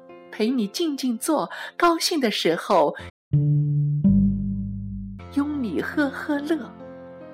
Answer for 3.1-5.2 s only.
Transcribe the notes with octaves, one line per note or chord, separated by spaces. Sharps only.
D3
G#1 G3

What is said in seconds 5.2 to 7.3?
拥你呵呵乐，